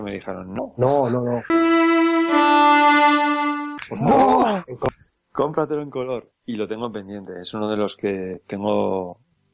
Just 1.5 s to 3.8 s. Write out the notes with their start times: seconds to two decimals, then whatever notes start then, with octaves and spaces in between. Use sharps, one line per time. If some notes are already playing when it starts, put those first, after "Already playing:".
Already playing: E4
2.31 D4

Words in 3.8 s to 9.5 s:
Por ¡No! favor. cómpratelo en color. Y lo tengo pendiente, es uno de los que tengo,